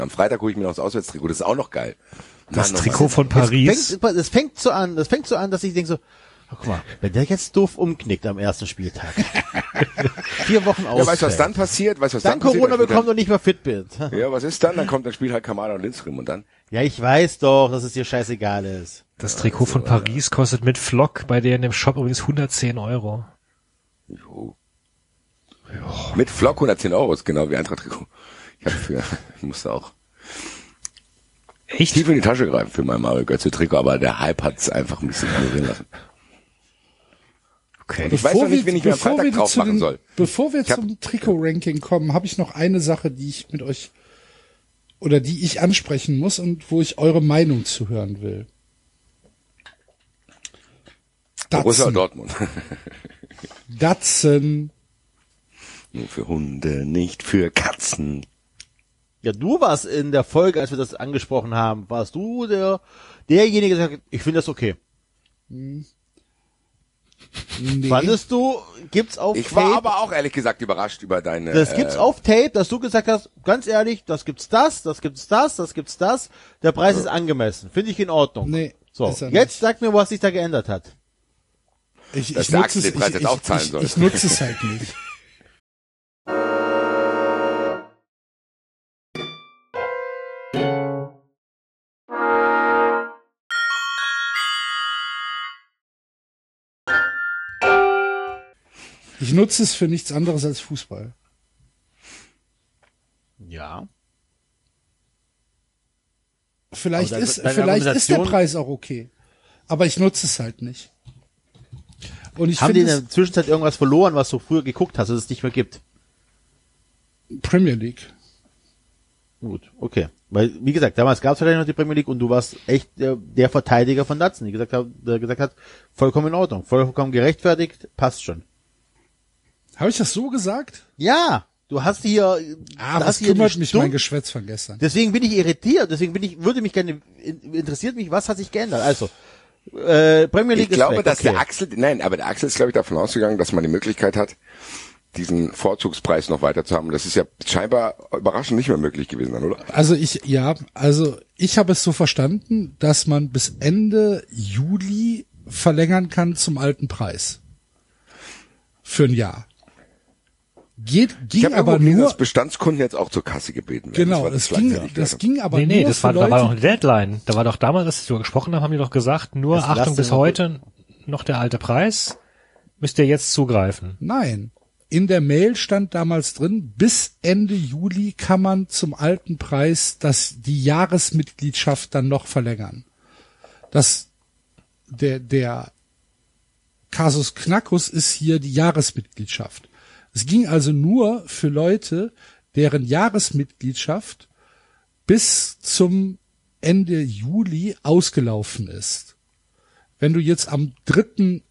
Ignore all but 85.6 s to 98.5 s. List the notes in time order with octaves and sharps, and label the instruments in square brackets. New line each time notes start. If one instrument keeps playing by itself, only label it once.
[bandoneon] A2 F#3 A#3 D#4 F#4 F6
[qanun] D6
[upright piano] B4 C5 F5
[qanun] C#3 A4 F#5
[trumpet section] A#3 C#4 D#4 F4 A#4
[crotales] F6 F#6 A#6
C#6 G7
C#6 F#6 G#6
D#6 B6 C7 F#7
[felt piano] F6 G6 A6
G4 C5 F#5 F6 D7 E7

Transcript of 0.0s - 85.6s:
Am Freitag hole ich mir noch das Auswärtstrikot. Das ist auch noch geil. Das Mann, oh Trikot von Paris. fängt, es fängt so an, das fängt so an, dass ich denke so, guck mal, wenn der jetzt doof umknickt am ersten Spieltag. Vier Wochen aus. Ja, weißt du, was dann passiert? Weißt du, was Dann dann, passiert? Corona Dann spielt bekommt und nicht mehr fit bin. Ja, was ist dann? Dann kommt, dann spielt halt Kamada und Lindström und dann? Ja, ich weiß doch, dass es dir scheißegal ist. Das Trikot von Paris kostet mit Flock bei denen im Shop übrigens 110 Euro. Jo. Mit Flock 110 Euro, ist genau wie Eintracht Trikot. Ich für, ich musste auch Echt? tief in die Tasche greifen für mein Mario Götze Trikot, aber der Hype hat's einfach ein bisschen ignorieren lassen. Okay. Ich weiß noch nicht, wen ich mir am bevor Freitag wir drauf zu machen den, soll. Bevor wir Ich hab- zum Trikot-Ranking kommen, habe ich noch eine Sache, die ich mit euch oder die ich ansprechen muss und wo ich eure Meinung zu hören will. Borussia Datsen. Dortmund. Datsen. Nur für Hunde, nicht für Katzen. Ja, du warst in der Folge, als wir das angesprochen haben, warst du der, derjenige, der gesagt hat, ich finde das okay. Nee. Fandest du, gibt's auf Ich Tape? war aber auch ehrlich gesagt überrascht über deine. das gibt's äh, auf Tape, dass du gesagt hast, ganz ehrlich, das gibt's das, das gibt's das, das gibt's das. Der Preis ist angemessen. Finde ich in Ordnung. Nee, So, ist er jetzt nicht. sag mir, was sich da geändert hat. Ich, ich nutze es, ich, ich, ich, ich nutze es halt nicht.